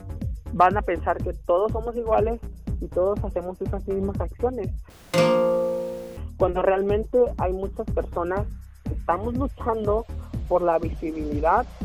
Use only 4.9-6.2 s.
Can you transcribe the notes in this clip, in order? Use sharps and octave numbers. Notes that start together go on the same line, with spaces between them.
F3 A#3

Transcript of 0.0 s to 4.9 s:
van a pensar que todos somos iguales y todos hacemos esas mismas acciones,